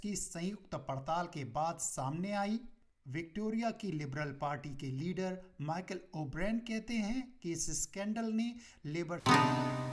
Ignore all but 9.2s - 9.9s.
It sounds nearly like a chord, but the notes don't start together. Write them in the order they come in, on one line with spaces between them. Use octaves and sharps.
C3 B3 D#4 D4